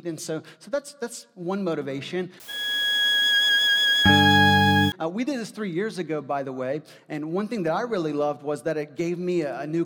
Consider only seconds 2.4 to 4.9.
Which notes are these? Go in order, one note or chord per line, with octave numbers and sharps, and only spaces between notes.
G#6
G2 D3 G#5